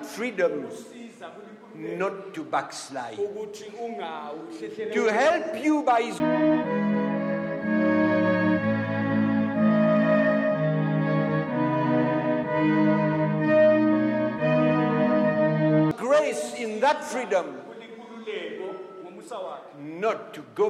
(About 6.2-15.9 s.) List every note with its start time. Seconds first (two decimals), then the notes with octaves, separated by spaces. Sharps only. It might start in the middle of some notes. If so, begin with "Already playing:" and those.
Already playing: E3 B3 D#4
6.66 E3 G#3 C#4 B4
7.15 C#5
7.63 A2 F#3 A3 D#4 C#5
8.60 A2 E3 A3 C#4
9.56 E3 A3 C#4 D#5
10.54 D#3 G#3 C#4
11.02 C#5
11.50 C#3 E3 B3 D#4 B4
12.47 D#3 G#3 D#4 B4
13.43 B2 A3 D#4 D#5
13.92 C#5
14.40 D#3 G#3 B3 D#4 D#5
14.88 D#5
15.36 D#3 A3 D#4